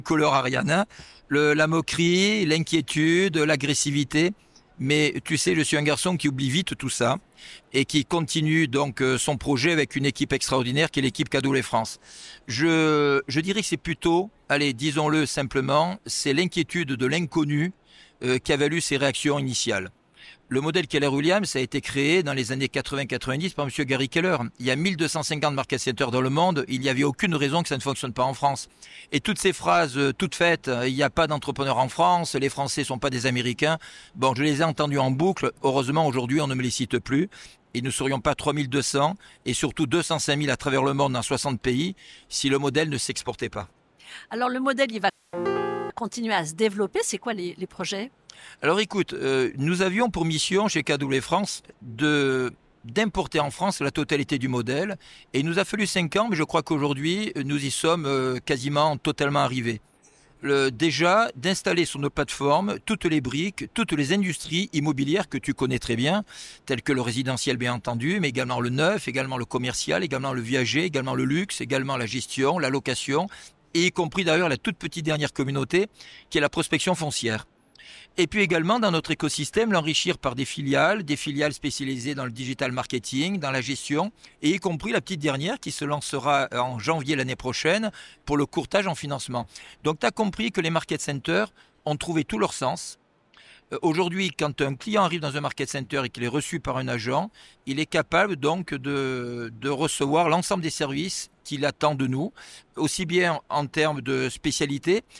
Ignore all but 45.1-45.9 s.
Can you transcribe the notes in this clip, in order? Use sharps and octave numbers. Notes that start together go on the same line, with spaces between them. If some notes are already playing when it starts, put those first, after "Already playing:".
A#2 F3
G4
G#4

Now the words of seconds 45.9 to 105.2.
continuer à se développer. C'est quoi les, projets? Alors écoute, euh, nous avions pour mission chez KW France de d'importer en France la totalité du modèle et il nous a fallu cinq ans, mais je crois qu'aujourd'hui nous y sommes euh, quasiment totalement arrivés. Déjà d'installer sur nos plateformes toutes les briques, toutes les industries immobilières que tu connais très bien, telles que le résidentiel bien entendu, mais également le neuf, également le commercial, également le viager, également le luxe, également la gestion, la location, et y compris d'ailleurs la toute petite dernière communauté qui est la prospection foncière. Et puis également dans notre écosystème, l'enrichir par des filiales, des filiales spécialisées dans le digital marketing, dans la gestion, et y compris la petite dernière qui se lancera en janvier l'année prochaine pour le courtage en financement. Donc tu as compris que les market centers ont trouvé tout leur sens. Euh, Aujourd'hui, quand un client arrive dans un market center et qu'il est reçu par un agent, il est capable donc de, de recevoir l'ensemble des services qu'il attend de nous, aussi bien en termes de spécialité